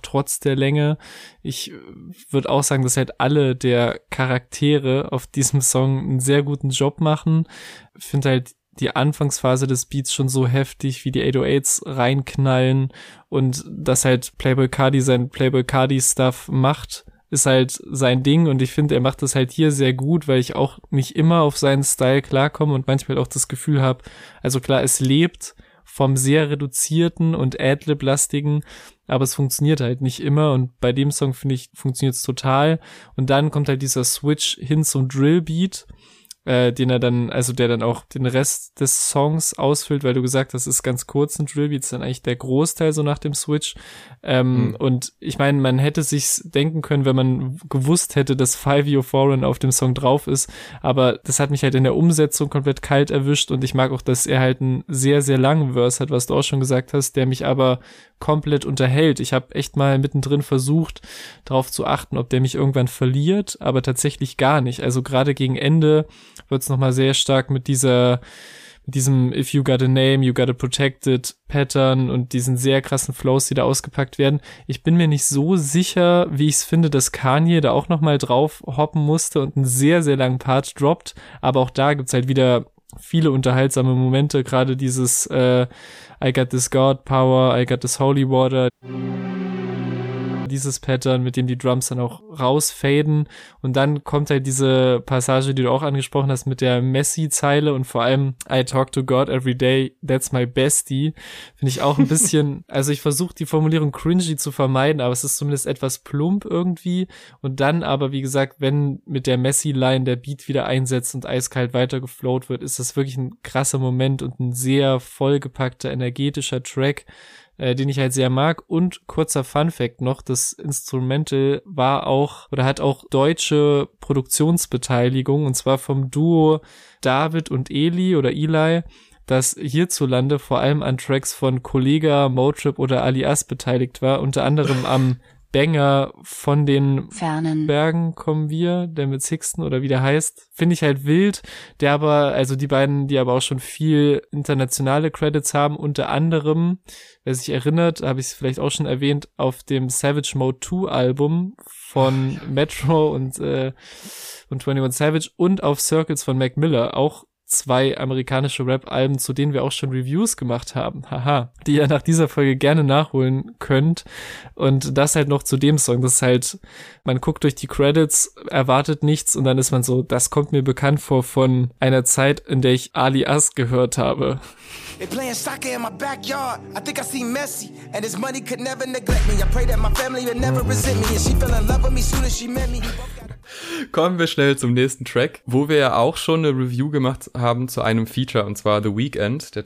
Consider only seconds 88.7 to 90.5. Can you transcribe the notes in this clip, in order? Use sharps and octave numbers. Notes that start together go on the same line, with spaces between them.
B2 F#3 C4 G4
F#4
E4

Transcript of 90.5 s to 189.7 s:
dieses Pattern, mit dem die Drums dann auch rausfaden. Und dann kommt halt diese Passage, die du auch angesprochen hast, mit der Messi-Zeile und vor allem I talk to God every day, that's my bestie, finde ich auch ein bisschen, also ich versuche die Formulierung cringy zu vermeiden, aber es ist zumindest etwas plump irgendwie. Und dann aber, wie gesagt, wenn mit der Messi-Line der Beat wieder einsetzt und eiskalt weitergeflowt wird, ist das wirklich ein krasser Moment und ein sehr vollgepackter, energetischer Track, äh, den ich halt sehr mag. Und kurzer Fun Fact noch, das Instrumental war auch oder hat auch deutsche Produktionsbeteiligung und zwar vom Duo David und Eli oder Eli das hierzulande vor allem an Tracks von Kollega, Motrip oder Alias beteiligt war, unter anderem am Banger von den Fernen. Bergen kommen wir, der mit Sixten oder wie der heißt, finde ich halt wild, der aber, also die beiden, die aber auch schon viel internationale Credits haben, unter anderem, wer sich erinnert, habe ich es vielleicht auch schon erwähnt, auf dem Savage Mode 2 Album von Metro und, äh, und 21 Savage und auf Circles von Mac Miller, auch zwei amerikanische Rap-Alben, zu denen wir auch schon Reviews gemacht haben. Haha. Die ihr nach dieser Folge gerne nachholen könnt. Und das halt noch zu dem Song. Das ist halt, man guckt durch die Credits, erwartet nichts und dann ist man so, das kommt mir bekannt vor von einer Zeit, in der ich Ali As gehört habe. They playing soccer in my backyard. I think I see Messi, and his money could never neglect me. I pray that my family would never resent me, and she fell in love with me soon as she met me. Kommen wir schnell zum nächsten Track, wo wir ja auch schon eine Review gemacht haben zu einem Feature, und zwar The Weekend. Der